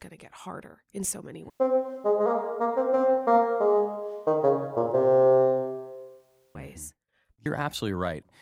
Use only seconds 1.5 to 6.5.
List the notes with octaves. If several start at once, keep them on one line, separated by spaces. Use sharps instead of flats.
C4
G#3
G#3
A#3
A#3
C4
C4
A#3
G#3
D#3
C#3
A#2
C3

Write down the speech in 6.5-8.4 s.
ways. You're absolutely right.